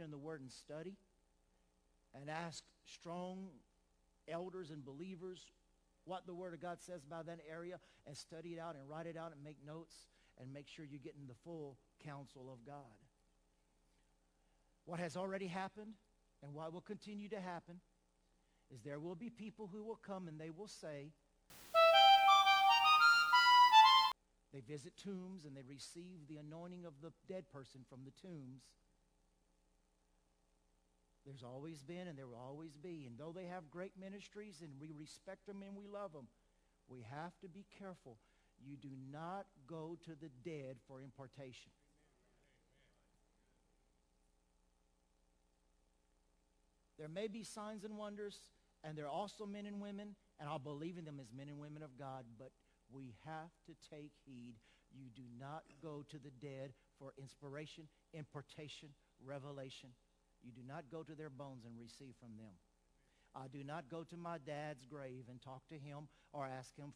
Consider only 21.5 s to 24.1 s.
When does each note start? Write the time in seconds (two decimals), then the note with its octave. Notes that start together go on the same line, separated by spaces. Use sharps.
21.74 E5
21.93 G5
22.28 D6
22.45 G5
22.69 A#5
22.84 D#6
23.00 F6
23.33 B5
23.71 A5
23.84 C6